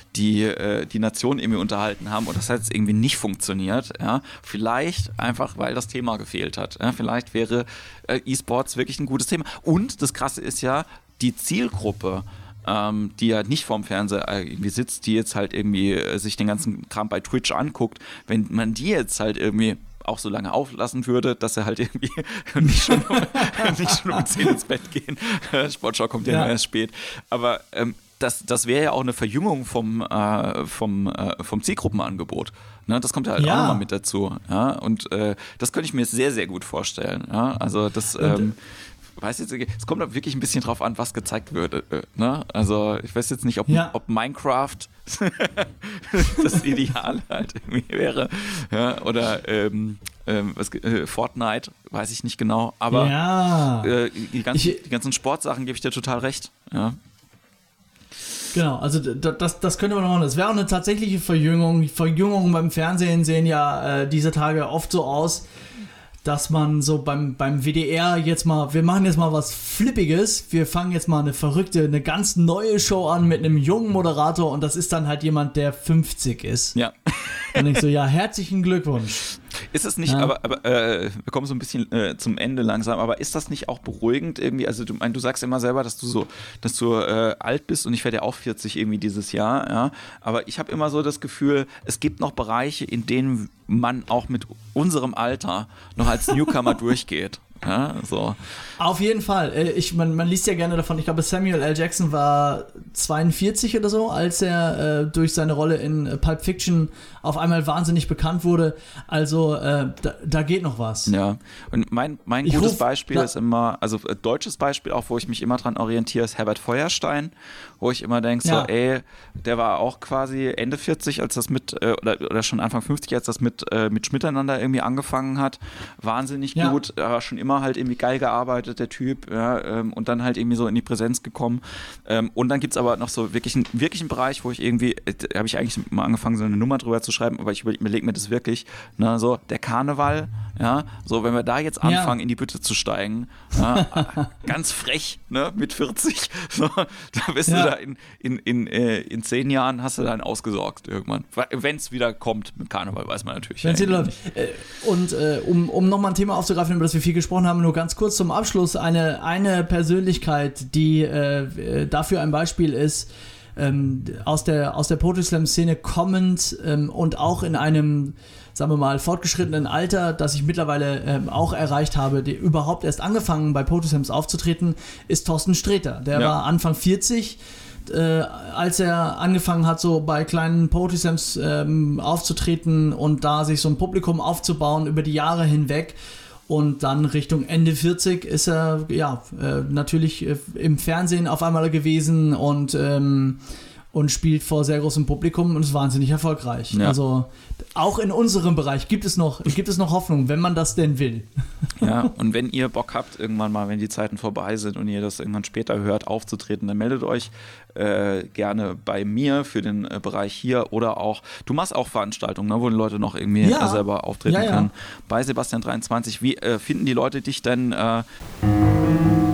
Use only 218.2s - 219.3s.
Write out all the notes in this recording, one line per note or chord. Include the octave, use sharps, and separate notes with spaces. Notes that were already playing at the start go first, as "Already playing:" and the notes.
G#2
G#1
E3
G#2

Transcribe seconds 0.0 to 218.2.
die, äh, die Nation irgendwie unterhalten haben und das hat jetzt irgendwie nicht funktioniert. Ja. Vielleicht einfach, weil das Thema gefehlt hat. Ja. Vielleicht wäre äh, E-Sports wirklich ein gutes Thema. Und das Krasse ist ja, die Zielgruppe ähm, die ja nicht vorm Fernseher irgendwie sitzt, die jetzt halt irgendwie äh, sich den ganzen Kram bei Twitch anguckt, wenn man die jetzt halt irgendwie auch so lange auflassen würde, dass er halt irgendwie nicht schon, nicht schon um 10 ins Bett gehen. Sportschau kommt ja, ja. erst spät. Aber ähm, das, das wäre ja auch eine Verjüngung vom, äh, vom, äh, vom Zielgruppenangebot. Ne, das kommt ja halt ja. auch nochmal mit dazu. Ja? Und äh, das könnte ich mir sehr, sehr gut vorstellen. Ja? Also das. Ähm, weiß jetzt, es kommt auch wirklich ein bisschen drauf an, was gezeigt wird. Äh, ne? Also ich weiß jetzt nicht, ob, ja. ob Minecraft das Ideal halt irgendwie wäre. Ja? Oder ähm, ähm, was, äh, Fortnite, weiß ich nicht genau. Aber ja. äh, die, ganzen, ich, die ganzen Sportsachen gebe ich dir total recht. Ja. Genau, also das, das könnte man noch machen. Das wäre auch eine tatsächliche Verjüngung. Verjüngungen beim Fernsehen sehen ja äh, diese Tage oft so aus, dass man so beim, beim WDR jetzt mal, wir machen jetzt mal was Flippiges, wir fangen jetzt mal eine verrückte, eine ganz neue Show an mit einem jungen Moderator und das ist dann halt jemand, der 50 ist. Ja. Und ich so, ja, herzlichen Glückwunsch. Ist es nicht, ja. aber, aber äh, wir kommen so ein bisschen äh, zum Ende langsam, aber ist das nicht auch beruhigend irgendwie? Also du, mein, du sagst immer selber, dass du so, dass du äh, alt bist und ich werde ja auch 40 irgendwie dieses Jahr, ja. Aber ich habe immer so das Gefühl, es gibt noch Bereiche, in denen man auch mit unserem Alter noch als Newcomer durchgeht. Ja, so. Auf jeden Fall. Äh, ich, man, man liest ja gerne davon, ich glaube, Samuel L. Jackson war 42 oder so, als er äh, durch seine Rolle in Pulp Fiction auf einmal wahnsinnig bekannt wurde. Also äh, da, da, geht noch was. Ja, und mein, mein gutes ruf, Beispiel ist immer, also äh, deutsches Beispiel auch, wo ich mich immer dran orientiere, ist Herbert Feuerstein, wo ich immer denke, ja. so, ey, der war auch quasi Ende 40, als das mit, äh, oder, oder schon Anfang 50, als das mit, äh, mit Schmiteinander irgendwie angefangen hat. Wahnsinnig ja. gut, war schon immer halt irgendwie geil gearbeitet, der Typ, ja, ähm, und dann halt irgendwie so in die Präsenz gekommen. Ähm, und dann gibt es aber noch so wirklich einen, wirklich einen Bereich, wo ich irgendwie, äh, habe ich eigentlich mal angefangen, so eine Nummer drüber zu schreiben, aber ich überlege mir das wirklich, ne, so der Karneval Ja, so wenn wir da jetzt anfangen, ja. in die Bütte zu steigen, ja, ganz frech, ne, mit 40, so, da bist du da in, in, in, äh, in zehn Jahren hast du dann ausgesorgt irgendwann. Wenn es wieder kommt mit Karneval, weiß man natürlich. Wenn's wieder läuft. Äh, und äh, um, um nochmal ein Thema aufzugreifen, über das wir viel gesprochen haben, nur ganz kurz zum Abschluss eine, eine Persönlichkeit, die äh, dafür ein Beispiel ist, ähm, aus der, aus der Poetry Slam Szene kommend ähm, und auch in einem sagen wir mal, fortgeschrittenen Alter, das ich mittlerweile ähm, auch erreicht habe, die überhaupt erst angefangen bei Potosems aufzutreten, ist Thorsten Streter. Der ja. war Anfang 40. Äh, als er angefangen hat, so bei kleinen Poetry ähm, aufzutreten und da sich so ein Publikum aufzubauen über die Jahre hinweg. Und dann Richtung Ende 40 ist er ja äh, natürlich äh, im Fernsehen auf einmal gewesen und ähm, und spielt vor sehr großem Publikum und ist wahnsinnig erfolgreich. Ja. Also auch in unserem Bereich gibt es noch gibt es noch Hoffnung, wenn man das denn will. Ja, und wenn ihr Bock habt, irgendwann mal, wenn die Zeiten vorbei sind und ihr das irgendwann später hört, aufzutreten, dann meldet euch äh, gerne bei mir für den äh, Bereich hier oder auch, du machst auch Veranstaltungen, ne, wo die Leute noch irgendwie ja. selber auftreten ja, können. Bei Sebastian 23, wie äh, finden die Leute dich denn äh,